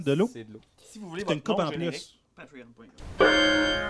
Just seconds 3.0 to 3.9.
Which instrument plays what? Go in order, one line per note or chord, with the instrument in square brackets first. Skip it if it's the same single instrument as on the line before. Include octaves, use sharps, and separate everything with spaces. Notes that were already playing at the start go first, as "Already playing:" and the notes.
[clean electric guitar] G#3 F4 [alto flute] D#4 [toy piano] G#4 C5 [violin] C#5 G6